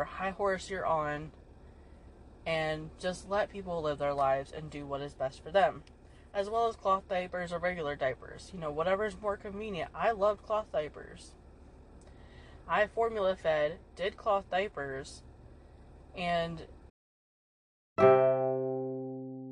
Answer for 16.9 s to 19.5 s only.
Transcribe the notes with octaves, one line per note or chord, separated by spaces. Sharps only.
C3 G4 E5